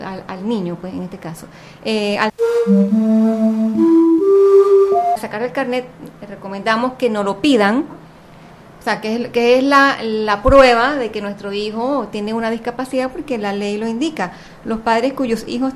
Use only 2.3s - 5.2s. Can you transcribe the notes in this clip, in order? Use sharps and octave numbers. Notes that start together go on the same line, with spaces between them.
A#4
G3
A3
E4
G4
F5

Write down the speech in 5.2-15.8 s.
sacar el carnet recomendamos que no lo pidan O sea, que es, que es la, la prueba de que nuestro hijo tiene una discapacidad porque la ley lo indica. Los padres cuyos hijos